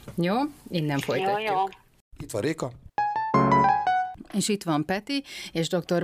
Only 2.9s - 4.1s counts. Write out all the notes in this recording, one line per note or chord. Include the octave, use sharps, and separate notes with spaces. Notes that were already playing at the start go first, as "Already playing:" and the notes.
G#5
A5
C#2 C#3 F#3 A3 C6
B5
G5
G#5
F#5